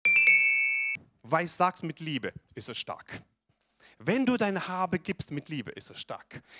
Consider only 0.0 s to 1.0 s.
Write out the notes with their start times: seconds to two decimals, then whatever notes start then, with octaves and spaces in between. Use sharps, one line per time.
0.05 D7
0.16 E7
0.27 C#7